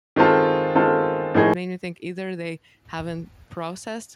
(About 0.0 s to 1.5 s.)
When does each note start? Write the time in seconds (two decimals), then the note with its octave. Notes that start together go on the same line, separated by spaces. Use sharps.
0.16 D#3 G#3 C4 F4 A4
0.75 D#3 G#3 C4 F4 A4
1.35 A2 F3 A#3 D#4 G#4